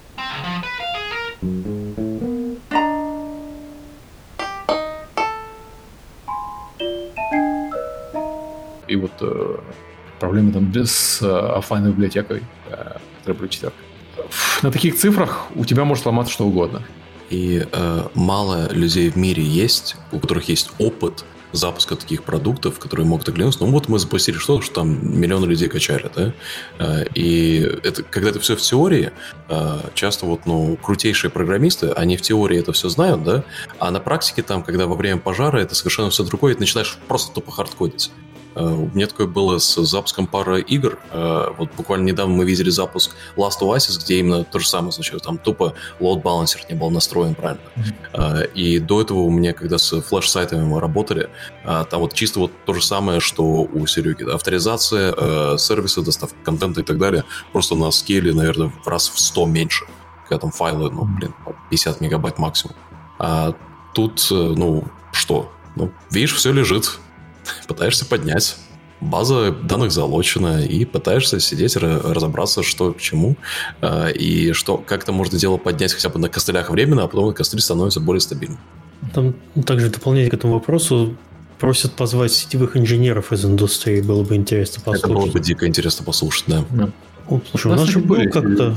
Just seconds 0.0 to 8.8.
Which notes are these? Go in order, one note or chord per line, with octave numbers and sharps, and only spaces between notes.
C4
C#2
F3
B4
F5
G#4
A#4
F#2
G#2
A2
A#3 B3
D4 D#5 A#5
G4
D#4
A4
G#5 B5 C6
F4 D5 E7 G7
E5 A5 D#7 E7
D4 D#5 G5 G#5 G#6 C7
B4 C#5 D#5 E6
D#4 D#5 E5 A#5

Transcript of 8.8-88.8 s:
И вот э, проблемы там с э, библиотекой э, Triple 4. На таких цифрах у тебя может сломаться что угодно. И э, мало людей в мире есть, у которых есть опыт запуска таких продуктов, которые могут оглянуться. Ну вот мы запустили что-то, что там миллионы людей качали, да? Э, и это, когда это все в теории, э, часто вот, ну, крутейшие программисты, они в теории это все знают, да? А на практике там, когда во время пожара это совершенно все другое, ты начинаешь просто тупо хардкодить. Э, у меня такое было с запуском пары игр. Э, вот буквально недавно мы видели запуск Last Oasis, где именно то же самое случилось. Там тупо load balancer не был настроен правильно. Mm-hmm. И до этого у меня, когда с флеш-сайтами мы работали, там вот чисто вот то же самое, что у Сереги. Да? Авторизация, сервисы, доставка контента и так далее. Просто на скейле, наверное, в раз в 100 меньше. Когда там файлы, ну, блин, 50 мегабайт максимум. А тут, ну, что? Ну, видишь, все лежит пытаешься поднять. База данных залочена, и пытаешься сидеть, разобраться, что к чему, а, и что, как это можно дело поднять хотя бы на костылях временно, а потом костыль становится более стабильным. Там также дополнение к этому вопросу просят позвать сетевых инженеров из индустрии, было бы интересно послушать. Это было бы дико интересно послушать, да. да. О, слушай, у, у нас, же были как-то...